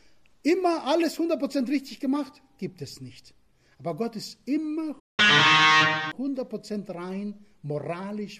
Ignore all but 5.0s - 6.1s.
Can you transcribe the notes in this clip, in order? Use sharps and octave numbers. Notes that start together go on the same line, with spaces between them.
G#3
D3
D#3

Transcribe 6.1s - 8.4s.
100% rein, moralisch